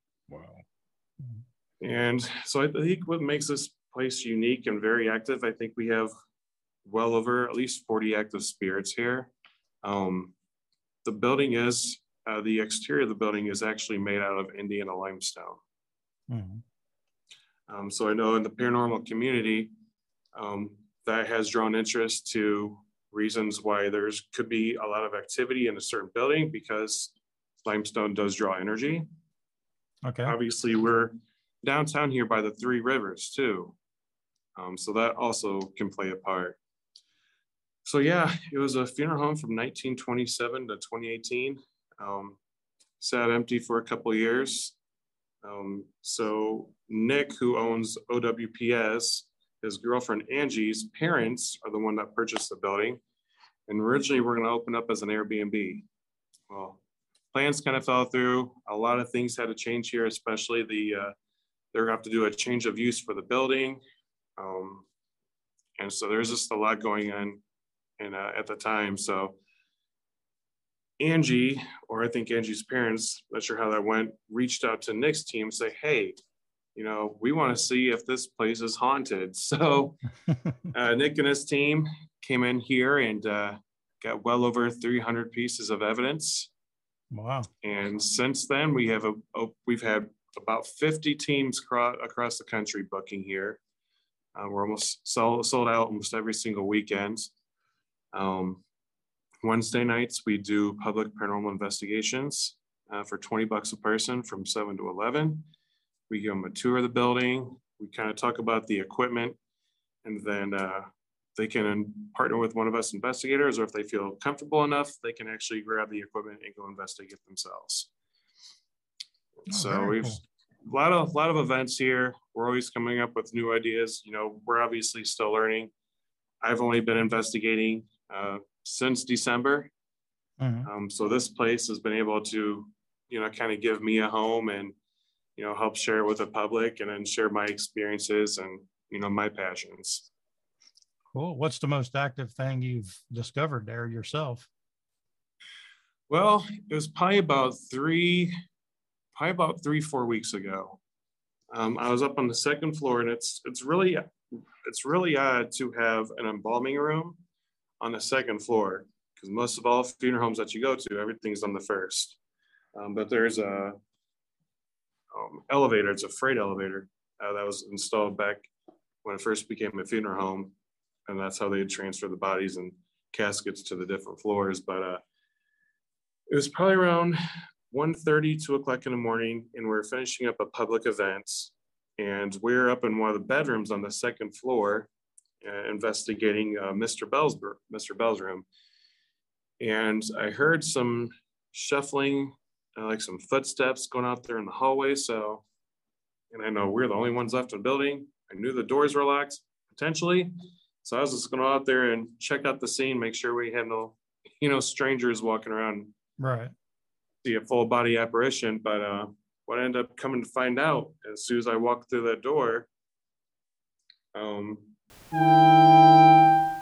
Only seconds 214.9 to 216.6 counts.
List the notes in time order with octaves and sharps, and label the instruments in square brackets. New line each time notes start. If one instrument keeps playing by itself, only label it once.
[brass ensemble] D#3 E4 G5